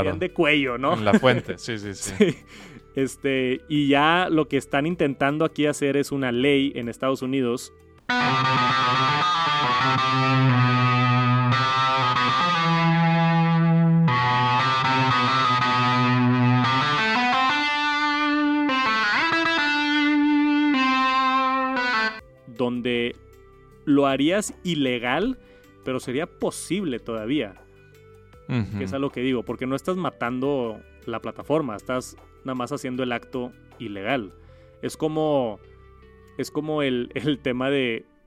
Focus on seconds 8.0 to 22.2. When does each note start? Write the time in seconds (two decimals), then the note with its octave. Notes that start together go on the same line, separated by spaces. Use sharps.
8.10 B3
8.21 D3
8.27 C3
8.44 C3
8.57 B2
8.70 C3
8.83 B2
8.95 C3
9.08 D3
9.21 F3
9.34 E3
9.46 D3
9.64 B2
9.81 C3
9.98 C3
10.49 B2
11.52 C3
12.02 B2
12.16 B2
12.28 C3
12.41 F3
12.55 E3
14.08 B2
14.59 C3
14.84 C3
15.10 B2
15.27 C3
15.44 B2
15.61 B2
16.64 C3
16.81 D3
16.98 A3
17.15 B3
17.32 C4
17.49 D4
18.69 C4
18.86 A3
19.03 G#3
19.20 E4
19.33 E4
19.46 E4
19.58 D4
20.74 C4
21.76 B3
21.93 A3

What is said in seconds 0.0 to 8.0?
deberían de cuello, ¿no? En la fuente, sí, sí, sí. Sí. Este, y ya lo que están intentando aquí hacer es una ley en Estados Unidos